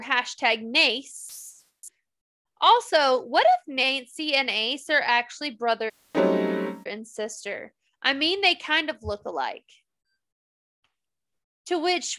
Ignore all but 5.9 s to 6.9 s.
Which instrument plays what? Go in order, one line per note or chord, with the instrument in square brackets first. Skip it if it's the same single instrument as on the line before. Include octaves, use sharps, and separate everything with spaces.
[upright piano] F#3 G3 A3 C4 C#4 D#4